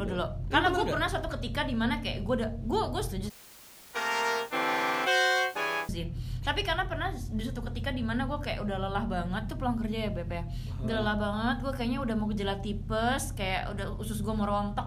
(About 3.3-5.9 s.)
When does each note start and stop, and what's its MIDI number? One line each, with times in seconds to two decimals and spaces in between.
3.95 4.41 48
3.95 4.41 57
3.95 4.41 58
3.95 4.41 70
4.52 5.02 45
4.52 5.02 50
4.52 5.02 52
4.52 5.02 60
4.52 5.02 62
4.52 5.02 67
5.05 5.47 66
5.05 5.47 72
5.55 5.81 43
5.55 5.81 52
5.55 5.81 62
5.55 5.81 68
5.55 5.81 73
5.55 5.81 80